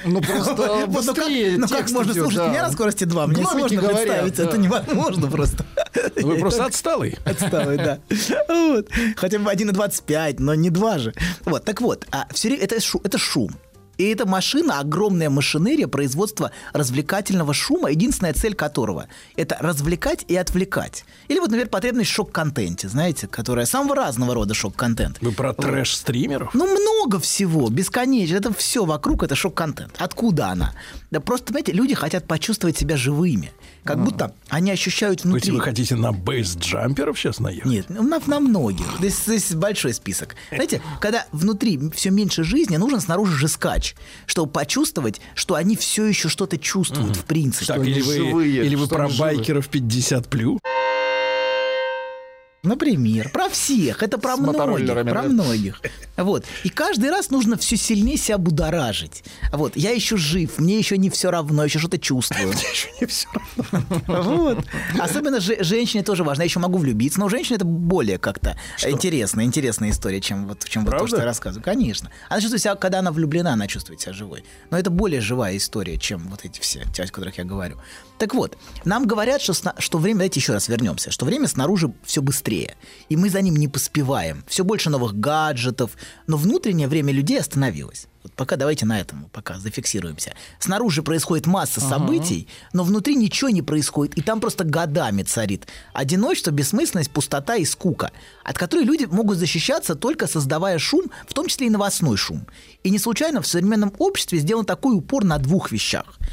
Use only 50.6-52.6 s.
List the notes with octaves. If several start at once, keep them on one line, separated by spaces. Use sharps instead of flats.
C5 A#5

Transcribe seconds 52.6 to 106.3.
Например, про всех, это про С многих, про многих. Вот. И каждый раз нужно все сильнее себя будоражить. Вот. Я еще жив, мне еще не все равно, еще что-то чувствую. Еще не все равно. Вот. Особенно же, женщине тоже важно. Я еще могу влюбиться, но у женщины это более как-то интересная, интересная история, чем вот, чем вот то, что я рассказываю. Конечно. Она чувствует себя, когда она влюблена, она чувствует себя живой. Но это более живая история, чем вот эти все, те, о которых я говорю. Так вот, нам говорят, что, что время, давайте еще раз вернемся, что время снаружи все быстрее, и мы за ним не поспеваем. Все больше новых гаджетов, но внутреннее время людей остановилось. Вот пока давайте на этом пока зафиксируемся. Снаружи происходит масса событий, но внутри ничего не происходит, и там просто годами царит одиночество, бессмысленность, пустота и скука, от которой люди могут защищаться только создавая шум, в том числе и новостной шум. И не случайно в современном обществе сделан такой упор на двух вещах.